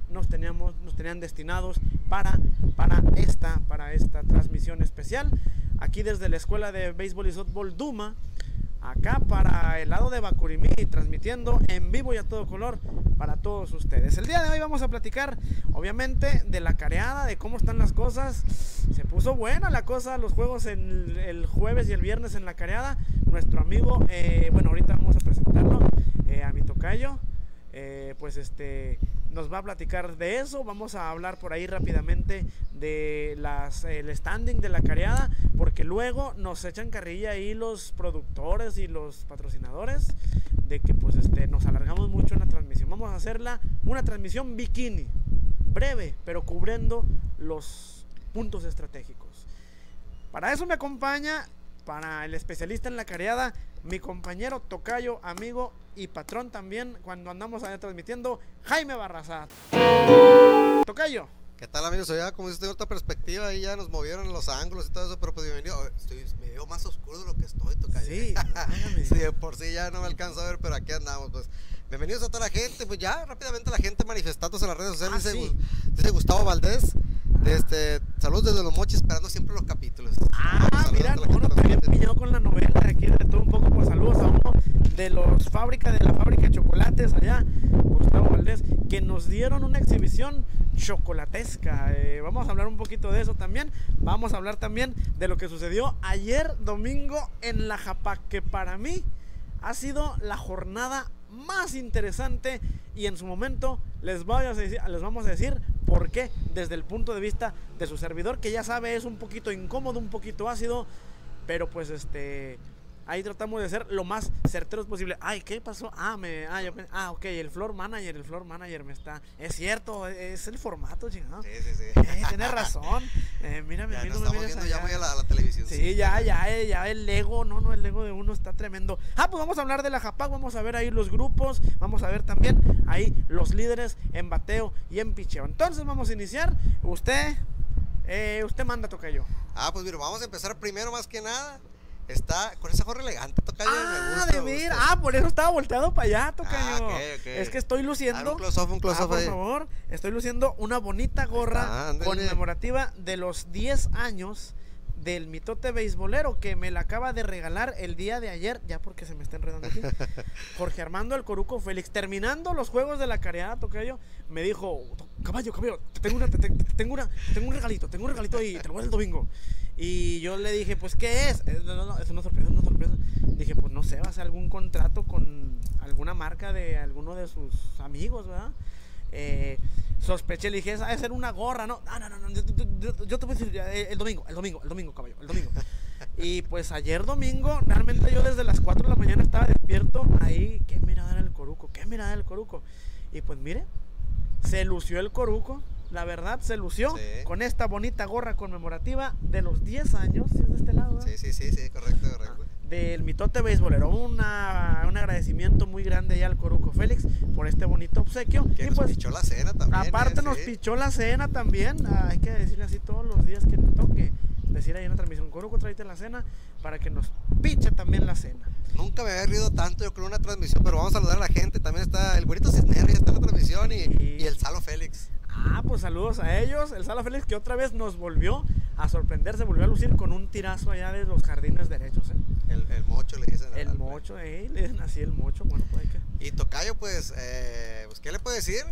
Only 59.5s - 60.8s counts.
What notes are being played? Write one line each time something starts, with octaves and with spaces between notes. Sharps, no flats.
F2 D3 F#3 A#3 B4
C#4 D4 G4 A4 B4
A4 G#5